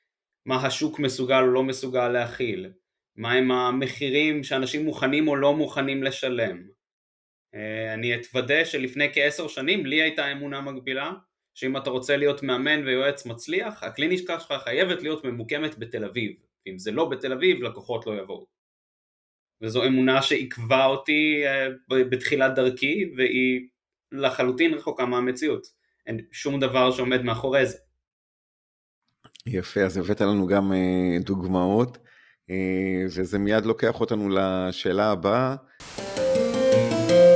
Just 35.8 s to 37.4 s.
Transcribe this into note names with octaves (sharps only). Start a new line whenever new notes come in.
G3
F2
A#3
C4
A#2
E4
F3